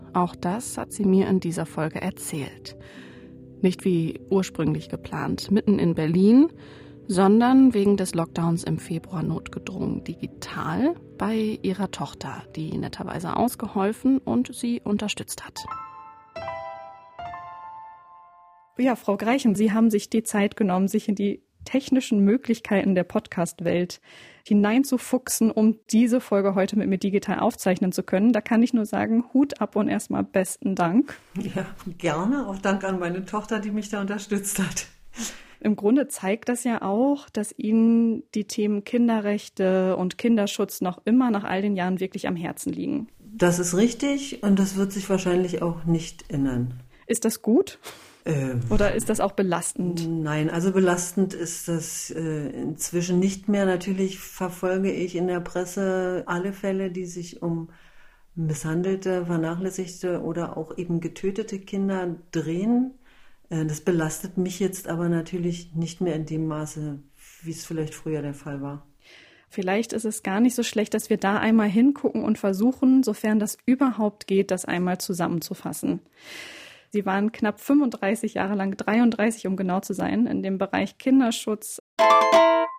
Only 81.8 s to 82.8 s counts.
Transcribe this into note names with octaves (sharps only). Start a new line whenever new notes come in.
E4 A4 C5 C6
D6
C6
E4 G4 A#4